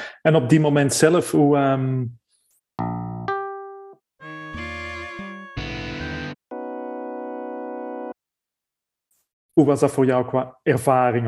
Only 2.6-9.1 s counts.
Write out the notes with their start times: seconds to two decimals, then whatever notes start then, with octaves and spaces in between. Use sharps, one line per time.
2.79 A#1
3.28 G4
4.22 D#3 C#5
4.54 E2 A#3 F4 D5
5.19 G3
5.57 A#1 G#2 B2 D3 B3 E4
6.00 D#2 G5
6.51 B3 C#4 D#4 F#4 B4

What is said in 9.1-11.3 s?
hoe was dat voor jou qua ervaring?